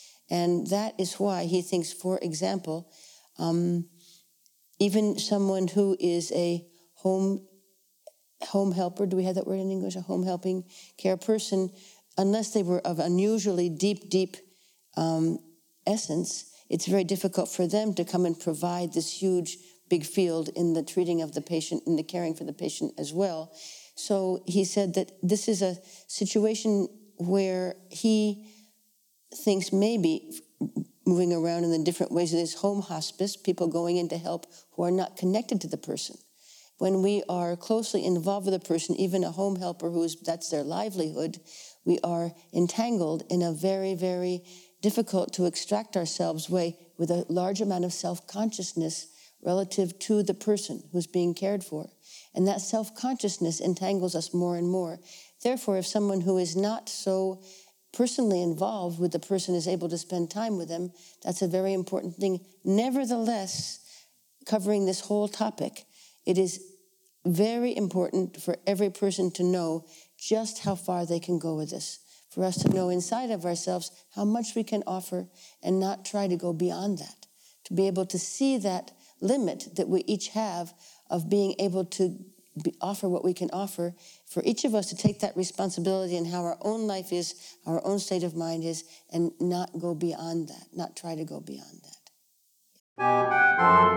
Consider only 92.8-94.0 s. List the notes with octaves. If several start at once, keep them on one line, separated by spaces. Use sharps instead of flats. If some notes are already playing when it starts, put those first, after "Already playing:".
B2 G4 G#5
F#5 G5
F#2 F3 A4 C6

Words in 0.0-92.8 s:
And that is why he thinks, for example, um, even someone who is a home home helper, do we have that word in English? A home helping care person, unless they were of unusually deep, deep um, essence, it's very difficult for them to come and provide this huge, big field in the treating of the patient and the caring for the patient as well. So he said that this is a situation where he thinks maybe moving around in the different ways this home hospice, people going in to help who are not connected to the person when we are closely involved with a person, even a home helper who is that's their livelihood, we are entangled in a very, very difficult to extract ourselves way with a large amount of self-consciousness relative to the person who's being cared for. And that self-consciousness entangles us more and more. Therefore, if someone who is not so personally involved with the person is able to spend time with them, that's a very important thing. Nevertheless, covering this whole topic, it is very important for every person to know just how far they can go with this. For us to know inside of ourselves how much we can offer and not try to go beyond that. To be able to see that limit that we each have of being able to be, offer what we can offer, for each of us to take that responsibility and how our own life is, our own state of mind is, and not go beyond that, not try to go beyond that.